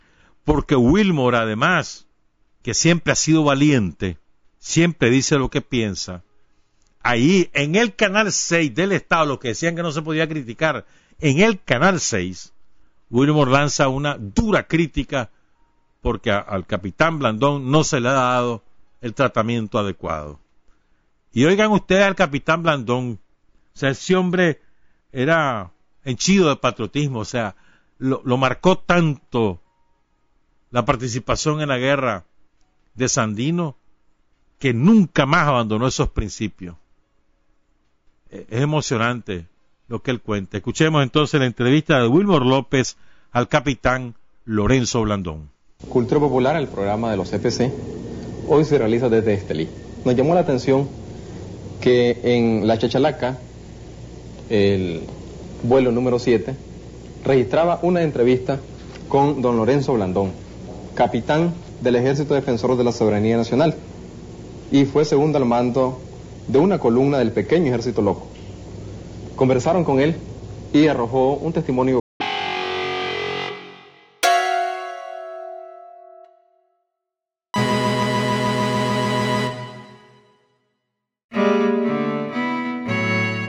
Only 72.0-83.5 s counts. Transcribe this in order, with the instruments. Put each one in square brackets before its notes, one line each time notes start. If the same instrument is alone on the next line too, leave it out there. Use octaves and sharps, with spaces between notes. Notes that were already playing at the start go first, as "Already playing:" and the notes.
[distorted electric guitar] F#4 G#4
[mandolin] F#4 C#5 E5 F5
[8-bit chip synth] B2 G#3 B5
[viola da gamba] G3 G#3 A#3
D3 A3
B3 E4
A2 F#3 C#5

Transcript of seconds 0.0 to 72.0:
porque Wilmore además, que siempre ha sido valiente, siempre dice lo que piensa, ahí en el canal 6 del Estado, lo que decían que no se podía criticar, en el canal 6, Wilmore lanza una dura crítica porque al capitán Blandón no se le ha dado el tratamiento adecuado. Y oigan ustedes al capitán Blandón, o sea, ese hombre era henchido de patriotismo, o sea, lo, marcó tanto la participación en la guerra de Sandino que nunca más abandonó esos principios. E, es emocionante lo que él cuenta. Escuchemos entonces la entrevista de Wilmore López al capitán Lorenzo Blandón. Cultura Popular, el programa de los CPC, hoy se realiza desde Estelí. Nos llamó la atención que en la Chachalaca, el vuelo número 7, registraba una entrevista con don Lorenzo Blandón, capitán del Ejército Defensor de la Soberanía Nacional, y fue segundo al mando de una columna del pequeño Ejército Loco. Conversaron con él y arrojó un testimonio